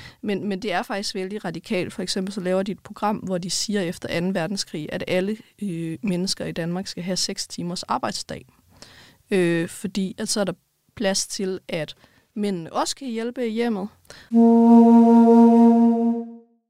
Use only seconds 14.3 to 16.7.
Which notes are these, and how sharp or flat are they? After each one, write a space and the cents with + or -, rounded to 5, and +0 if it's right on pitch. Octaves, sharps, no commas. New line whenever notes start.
A#3 -10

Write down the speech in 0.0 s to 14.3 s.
men, men det er faktisk vældig radikalt. For eksempel så laver de et program, hvor de siger efter 2. verdenskrig, at alle øh, mennesker i Danmark skal have 6 timers arbejdsdag. Øh, fordi at så er der plads til, at mændene også kan hjælpe i hjemmet,